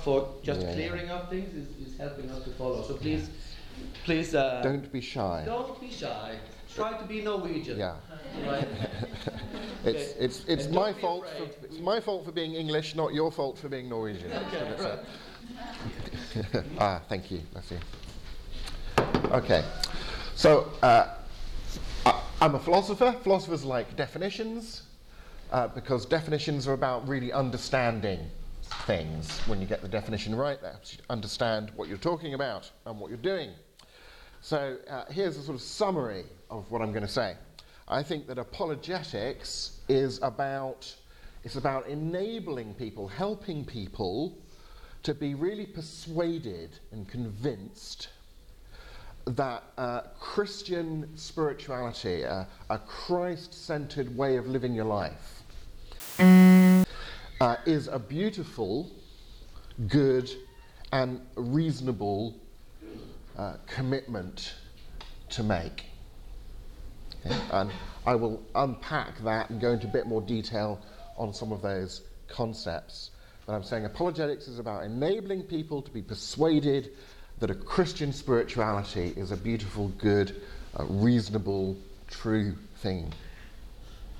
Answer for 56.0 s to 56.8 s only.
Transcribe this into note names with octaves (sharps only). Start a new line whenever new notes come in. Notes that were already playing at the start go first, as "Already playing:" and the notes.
F#3